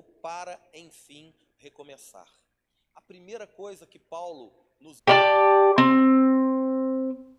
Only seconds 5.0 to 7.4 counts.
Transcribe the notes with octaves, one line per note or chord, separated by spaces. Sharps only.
G4 D5 A5
C4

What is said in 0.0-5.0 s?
para, enfim, recomeçar. A primeira coisa que Paulo nos